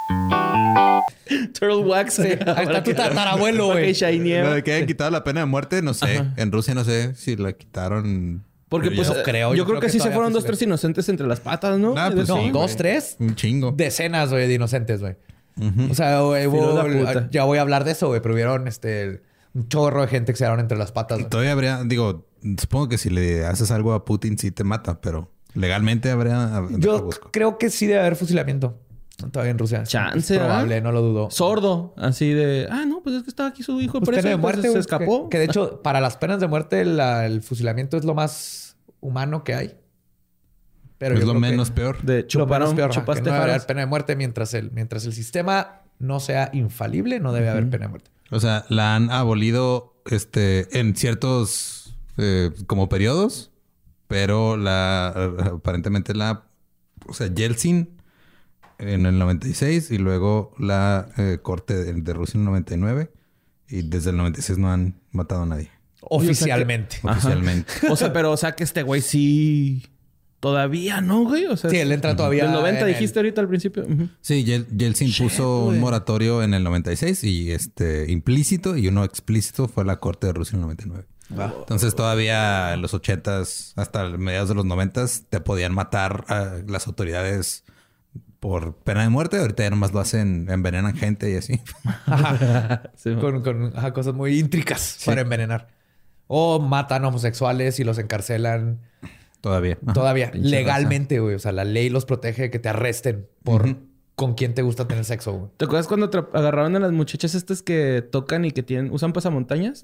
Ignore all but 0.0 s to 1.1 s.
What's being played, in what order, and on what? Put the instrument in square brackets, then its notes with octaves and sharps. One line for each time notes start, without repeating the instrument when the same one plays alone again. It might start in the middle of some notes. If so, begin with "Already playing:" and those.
Already playing: [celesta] A5
[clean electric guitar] F#2
E3 G3 D4 F#4
[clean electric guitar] A2 [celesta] A5
[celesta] G5
[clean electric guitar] G3 D4 G4 B4 [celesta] G5
[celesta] F#5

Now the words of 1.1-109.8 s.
Turtle wax. Sí, ahí está tu tatarabuelo, güey. De que hayan quitado la pena de muerte, no sé. En Rusia no sé si la quitaron porque pues yo creo, yo, creo, que, sí se fueron dos, tres inocentes entre las patas, ¿no? Ah, pues no, dos, tres. Un chingo. Decenas, güey, de inocentes, güey. O sea, ya voy a hablar de eso, güey, pero hubieron este un chorro de gente que se dieron entre las patas. Y todavía habría, digo, supongo que si le haces algo a Putin sí te mata, pero legalmente habría. Yo creo que sí debe haber fusilamiento. Todavía en Rusia. Chance. probable, no lo dudo. Sordo. Así de. Ah, no, pues es que estaba aquí su hijo. Pues de muerte. Se escapó. Que, de hecho, para las penas de muerte, el fusilamiento es lo más humano que hay. Pero es lo menos peor. De chupar peor. Chupaste no debe haber pena de muerte mientras el, mientras el sistema no sea infalible, no debe haber pena de muerte. O sea, la han abolido este, en ciertos eh, como periodos, pero la aparentemente la. O sea, Yeltsin en el 96 y luego la eh, corte de, Rusia en el 99 y desde el 96 no han matado a nadie. Oficialmente. oficialmente. o sea, pero o sea que este güey sí todavía no, güey. O sea, sí, él entra todavía. El 90 dijiste ahorita al principio. Sí, Yeltsin puso un moratorio en el 96 y este implícito y uno explícito fue la corte de Rusia en el 99. Entonces todavía en los 80s hasta mediados de los 90s te podían matar a las autoridades por pena de muerte. Ahorita ya nomás lo hacen, envenenan gente y así. con, cosas muy íntricas para envenenar. O matan homosexuales y los encarcelan. Todavía. Todavía. Legalmente, güey. O sea, la ley los protege de que te arresten por con quién te gusta tener sexo, güey. ¿Te acuerdas cuando agarraron a las muchachas estas que tocan y que tienen usan pasamontañas?